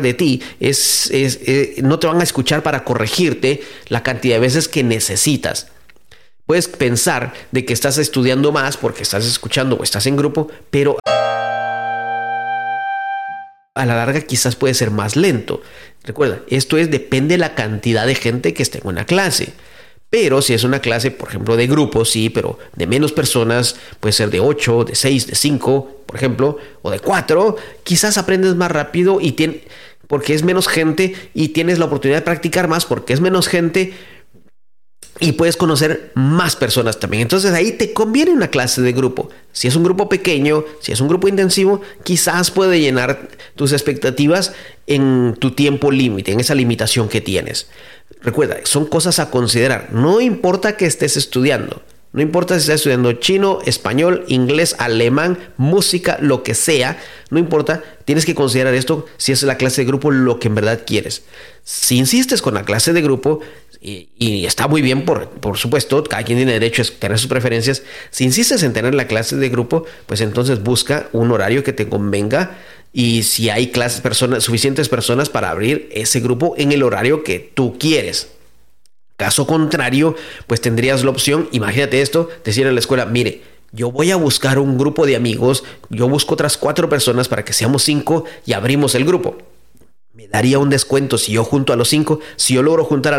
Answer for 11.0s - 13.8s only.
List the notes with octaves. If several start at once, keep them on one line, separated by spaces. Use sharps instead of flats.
A#2 A#3 C#5 D#5 E5 G5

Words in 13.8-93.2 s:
a la larga quizás puede ser más lento. Recuerda, esto es depende de la cantidad de gente que esté en una clase. Pero si es una clase, por ejemplo, de grupo, sí, pero de menos personas, puede ser de 8, de 6, de 5, por ejemplo, o de 4, quizás aprendes más rápido y porque es menos gente y tienes la oportunidad de practicar más porque es menos gente, y puedes conocer más personas también. Entonces ahí te conviene una clase de grupo. Si es un grupo pequeño, si es un grupo intensivo, quizás puede llenar tus expectativas en tu tiempo límite, en esa limitación que tienes. Recuerda, son cosas a considerar. No importa que estés estudiando. No importa si estás estudiando chino, español, inglés, alemán, música, lo que sea. No importa, tienes que considerar esto si es la clase de grupo lo que en verdad quieres. Si insistes con la clase de grupo, y, está muy bien, por, por, supuesto, cada quien tiene derecho a tener sus preferencias. Si insistes en tener la clase de grupo, pues entonces busca un horario que te convenga y si hay clases, personas, suficientes personas para abrir ese grupo en el horario que tú quieres. Caso contrario, pues tendrías la opción, imagínate esto, decir a la escuela, mire, yo voy a buscar un grupo de amigos, yo busco otras cuatro personas para que seamos cinco y abrimos el grupo. Me daría un descuento si yo junto a los cinco, si yo logro juntar a